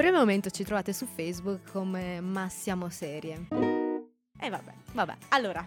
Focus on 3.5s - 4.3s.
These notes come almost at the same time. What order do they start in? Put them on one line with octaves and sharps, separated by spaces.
D#4 B3 B4 F#4 A#4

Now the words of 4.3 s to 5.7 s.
E vabbè. Vabbè. Allora,